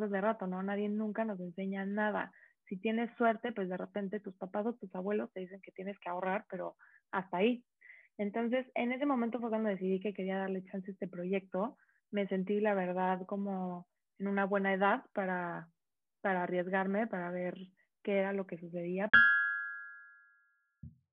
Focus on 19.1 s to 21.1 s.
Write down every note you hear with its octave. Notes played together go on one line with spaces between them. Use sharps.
F6 G6 G#6